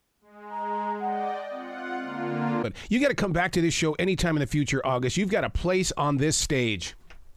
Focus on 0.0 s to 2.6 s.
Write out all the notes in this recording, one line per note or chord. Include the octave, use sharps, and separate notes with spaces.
G#3
A#5
D5 D#5 F#5 G5
C4 F4 F#5
D3 A#3 F4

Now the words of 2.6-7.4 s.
it. You got to come back to this show anytime in the future, August. You've got a place on this stage.